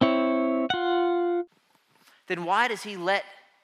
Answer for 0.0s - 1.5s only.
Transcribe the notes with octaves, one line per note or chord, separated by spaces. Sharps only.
C4 E4 C#5
F4 F#5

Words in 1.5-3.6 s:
then why does he let